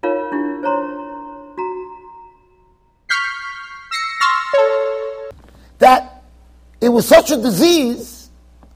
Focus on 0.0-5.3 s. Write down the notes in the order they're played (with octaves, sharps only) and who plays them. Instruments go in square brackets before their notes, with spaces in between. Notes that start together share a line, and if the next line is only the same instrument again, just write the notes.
[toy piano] D#4 F4 A#4 C#5 F5
D4 E4 G4
C5 C#5 A#5 C6
F#4 A#5
[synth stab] C#6 F6 G6 B6 C7
E6 A#6 C7 C#7
C6 C#6 E6 F6 A6 A#6
A4 C#5